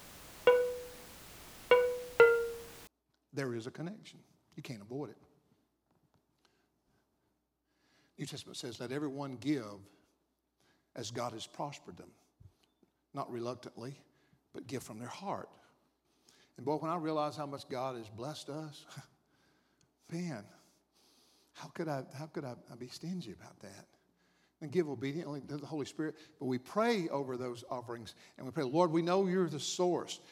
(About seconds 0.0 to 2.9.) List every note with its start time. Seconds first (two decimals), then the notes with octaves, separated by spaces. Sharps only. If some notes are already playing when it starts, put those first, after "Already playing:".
0.47 B4
1.71 B4
2.20 A#4